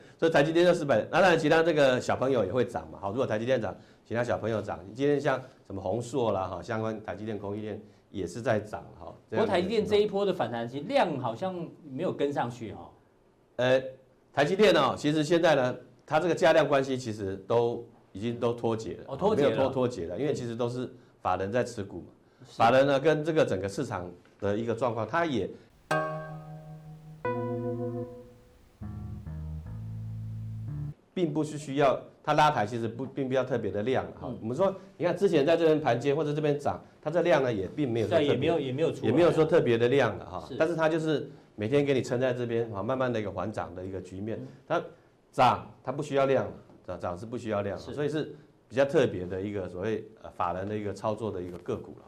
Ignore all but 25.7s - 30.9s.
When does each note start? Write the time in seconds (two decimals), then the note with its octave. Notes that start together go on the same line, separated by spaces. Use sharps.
25.91 D#3 G4 C#5 D#5 F#5
27.25 A#2 B3 F4 B4
28.81 D#1 G#2
29.26 D#2
29.66 A1
30.68 D#1 D2 D3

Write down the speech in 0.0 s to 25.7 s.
所以台积电就四百，那当然其他这个小朋友也会涨嘛。好，如果台积电涨，其他小朋友涨。今天像什么宏硕啦哈，相关台积电、工艺链也是在涨哈。不过台积电这一波的反弹，其实量好像没有跟上去哈。呃，台积电哦，其实现在呢，它这个价量关系其实都已经都脱节了，哦，脱节了，脱脱节了，因为其实都是法人在持股嘛。法人呢，跟这个整个市场的一个状况，它也